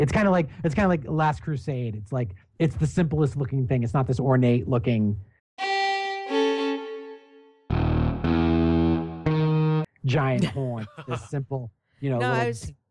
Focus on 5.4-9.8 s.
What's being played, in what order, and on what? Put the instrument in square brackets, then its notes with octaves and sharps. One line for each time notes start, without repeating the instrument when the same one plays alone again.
[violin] G4
C#4 A4
[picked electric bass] D#1
E2
D#3